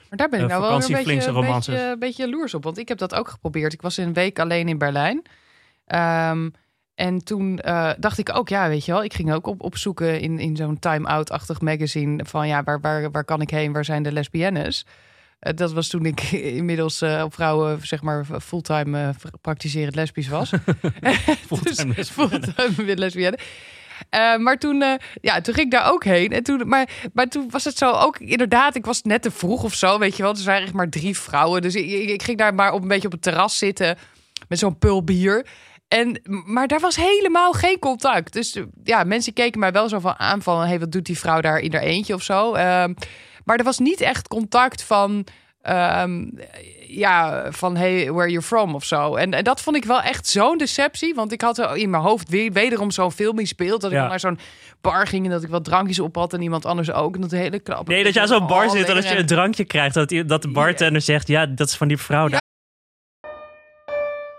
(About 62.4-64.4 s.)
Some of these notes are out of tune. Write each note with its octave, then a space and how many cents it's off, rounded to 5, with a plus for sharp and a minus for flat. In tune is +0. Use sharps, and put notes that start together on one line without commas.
D5 +45
D5 -10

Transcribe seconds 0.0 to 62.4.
Maar daar ben ik eh, nou wel een beetje, beetje, een beetje jaloers op. Want ik heb dat ook geprobeerd. Ik was een week alleen in Berlijn. Ehm, en toen eh, dacht ik ook, ja, weet je wel, ik ging ook op, opzoeken in, in zo'n time-out-achtig magazine van ja, waar, waar, waar kan ik heen? Waar zijn de lesbiennes? Eh, dat was toen ik inmiddels eh, op vrouwen, zeg maar, fulltime eh, praktiserend lesbisch was. Fulltime dus, fulltime lesbienne. Eh, maar toen, ja, toen ging ik daar ook heen. En toen, maar, maar toen was het zo ook inderdaad, ik was net te vroeg of zo, weet je wel. Er waren echt maar drie vrouwen. Dus ik, ik, ik ging daar maar op een beetje op het terras zitten met zo'n pul bier. En, maar daar was helemaal geen contact. Dus ja, mensen keken mij wel zo van aan van... hey, wat doet die vrouw daar in haar eentje of zo? Ehm, maar er was niet echt contact van... ehm, ja, van hey, where you from of zo. En, en dat vond ik wel echt zo'n deceptie. Want ik had er in mijn hoofd weer, wederom zo'n film speelt. Dat ik Ja. naar zo'n bar ging en dat ik wat drankjes op had... en iemand anders ook. En dat hele knap. Nee, dat aan zo'n bar Oh, zit en dat je een drankje krijgt. Dat, die- dat de bartender zegt, ja, dat is van die vrouw daar.